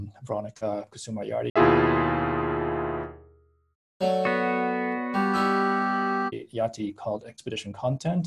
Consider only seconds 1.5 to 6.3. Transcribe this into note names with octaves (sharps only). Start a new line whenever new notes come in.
D#2 B2 E4 F4 G#4 E5
F#3 A3 C#5 D5 F#5
B3 F#4
G3 G4
G3 D#4 E4 E6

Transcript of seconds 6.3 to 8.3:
Yati called Expedition Content.